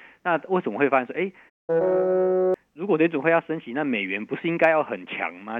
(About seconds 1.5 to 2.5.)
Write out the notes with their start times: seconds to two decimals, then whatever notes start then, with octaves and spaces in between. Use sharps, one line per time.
1.69 E3
1.80 F#3